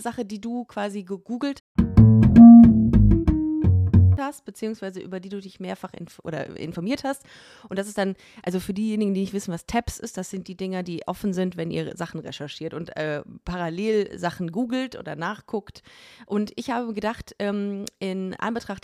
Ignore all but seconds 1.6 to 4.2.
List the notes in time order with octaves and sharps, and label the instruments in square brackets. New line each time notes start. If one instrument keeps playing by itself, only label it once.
[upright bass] F#2
A2
E1
A#3
D1
G#1
E4
D#4
F#2
F#2